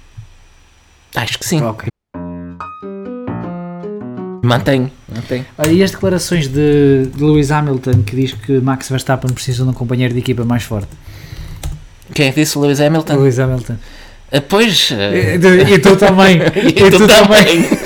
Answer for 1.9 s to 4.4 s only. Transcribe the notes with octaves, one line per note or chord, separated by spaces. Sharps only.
F2
D#6
G3
B3
A#1
F3
G#3
B2
F#3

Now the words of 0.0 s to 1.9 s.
Acho que sim, Ok.